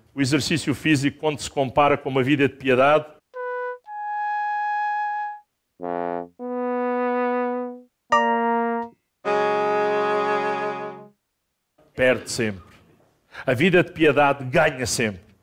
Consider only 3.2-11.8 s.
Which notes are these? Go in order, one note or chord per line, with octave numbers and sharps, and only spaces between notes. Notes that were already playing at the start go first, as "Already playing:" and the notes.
B4
G#5
F2
B3
A#3 D5 A#5
C#3 F#3 G#3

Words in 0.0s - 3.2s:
o exercício físico, quando se compara com uma vida de piedade,